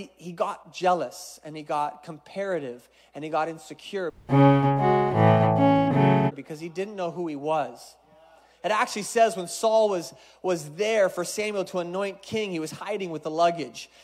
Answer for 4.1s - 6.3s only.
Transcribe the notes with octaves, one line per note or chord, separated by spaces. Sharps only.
C#3 C#4
G#3 F#4
A2 E3
C#4
C#3 F#3 A3